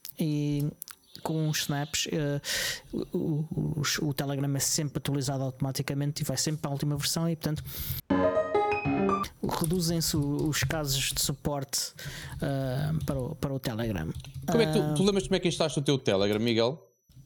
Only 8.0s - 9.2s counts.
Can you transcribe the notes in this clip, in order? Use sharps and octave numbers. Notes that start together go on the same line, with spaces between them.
F#2
D#5
D#5
G#4
D#7
C#2
G3
D6